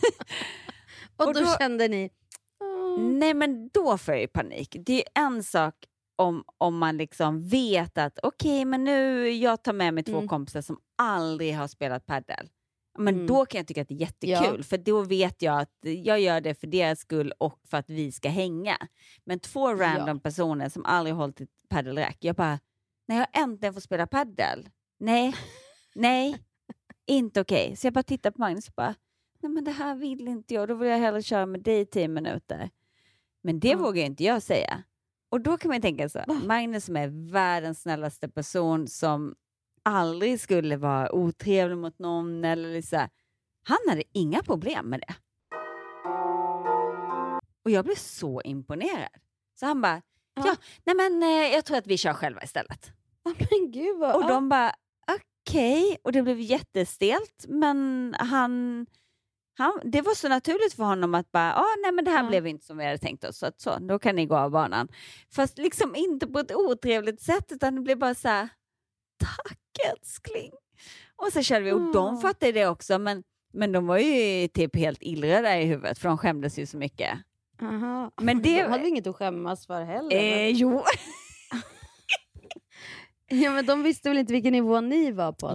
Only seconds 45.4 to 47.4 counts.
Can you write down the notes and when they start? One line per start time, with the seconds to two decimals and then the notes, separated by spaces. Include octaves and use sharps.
45.51 G4 B4 D#5
46.04 F3 F#3 F5
46.65 A#4 D#5 A5 B5
47.09 C4 C5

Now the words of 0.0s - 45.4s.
Och, då, kände ni... Nej, men då får jag ju panik. Det är en sak om, om man liksom vet att okej, men nu jag tar med mig två Mm. kompisar som aldrig har spelat paddel. Men Mm. då kan jag tycka att det är jättekul, Ja. för då vet jag att jag gör det för deras skull och för att vi ska hänga. Men två random personer som aldrig hållit ett paddelrack, jag bara, när jag äntligen får spela paddel, nej, nej, inte okej. Så jag bara tittar på Magnus och bara, nej men det här vill inte jag, då vill jag hellre köra med dig i tio minuter. Men det vågar inte jag säga. Och då kan man tänka så, Magnus som är världens snällaste person som aldrig skulle vara otrevlig mot någon eller så här, han hade inga problem med det.